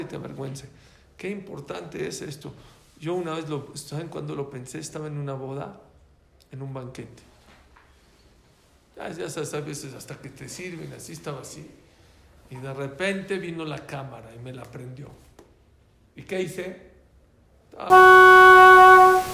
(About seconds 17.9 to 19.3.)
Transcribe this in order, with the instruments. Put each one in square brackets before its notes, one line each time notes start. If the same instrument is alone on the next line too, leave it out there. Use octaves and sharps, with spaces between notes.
[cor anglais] F#4